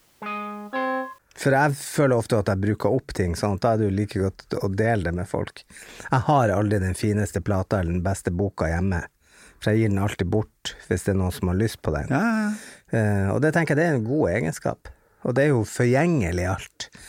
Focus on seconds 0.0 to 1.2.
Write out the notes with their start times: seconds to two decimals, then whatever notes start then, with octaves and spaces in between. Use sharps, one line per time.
0.22 G#3 D#5
0.73 C4 C#5 C6